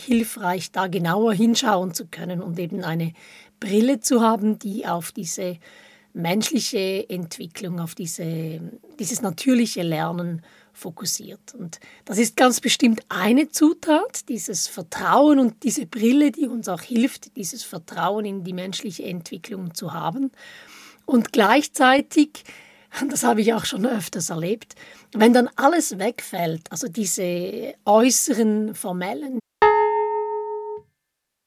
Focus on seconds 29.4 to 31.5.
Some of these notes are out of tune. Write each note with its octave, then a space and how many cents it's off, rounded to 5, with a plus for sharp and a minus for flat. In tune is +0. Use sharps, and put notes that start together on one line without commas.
G#4 +30 A#5 -35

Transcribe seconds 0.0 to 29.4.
hilfreich, da genauer hinschauen zu können und eben eine Brille zu haben, die auf diese menschliche Entwicklung, auf diese, dieses natürliche Lernen fokussiert. Und das ist ganz bestimmt eine Zutat, dieses Vertrauen und diese Brille, die uns auch hilft, dieses Vertrauen in die menschliche Entwicklung zu haben. Und gleichzeitig, das habe ich auch schon öfters erlebt, wenn dann alles wegfällt, also diese äußeren formellen